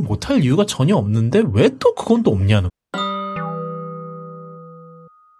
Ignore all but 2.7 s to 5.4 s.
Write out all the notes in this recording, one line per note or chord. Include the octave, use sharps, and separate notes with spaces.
G3 D#6 F6
E3